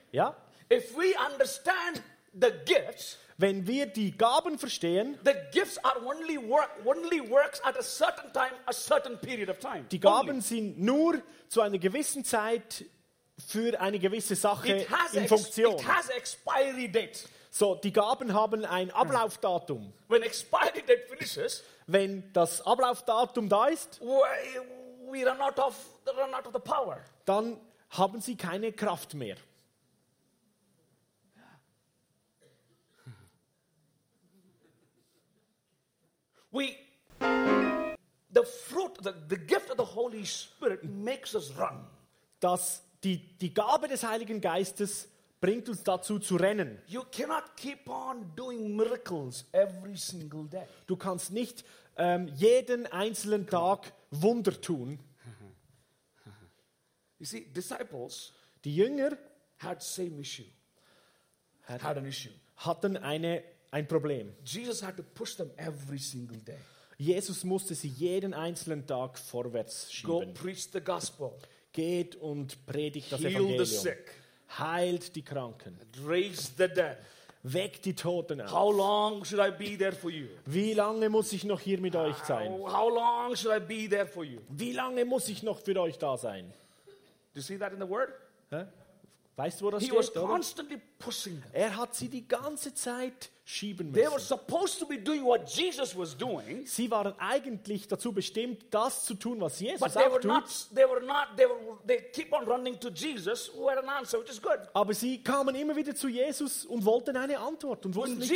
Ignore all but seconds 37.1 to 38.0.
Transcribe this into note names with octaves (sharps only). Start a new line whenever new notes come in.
C4 G#4 A#4 F5 A5
G#3 C4 C#4 F4 F#4 G#4
E4 D#5 A#6 D#7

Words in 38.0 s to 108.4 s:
the fruit, the, the gift of the Holy Spirit makes us run. dass die, die Gabe des Heiligen Geistes bringt uns dazu zu rennen. You cannot keep on doing miracles every single day. Du kannst nicht ähm, jeden einzelnen Tag Wunder tun. You see, disciples Die Jünger had same issue. Had- Had an issue. hatten eine, ein Problem. Jesus had to push them every single day. Jesus musste sie jeden einzelnen Tag vorwärts Go schieben. preach the gospel. Geht und predigt das Heal the Evangelium. sick. Heilt die Kranken. Raise the dead. Weckt die Toten auf. How long should I be there for you? Wie lange muss ich noch hier mit euch sein? How, how long should I be there for you? Wie lange muss ich noch für euch da sein? Do you see that in the word? Hä? Weißt du, wo das He was steht? Constantly pushing them. Er hat sie die ganze Zeit schieben They were müssen. supposed to be doing what Jesus was doing, Sie waren eigentlich dazu bestimmt, das zu tun, was but Jesus they auch were tut. not. They were not. They were. They keep on running to Jesus, who had an answer, which is good. Aber sie kamen immer wieder zu Jesus und wollten eine Antwort und wussten When nicht,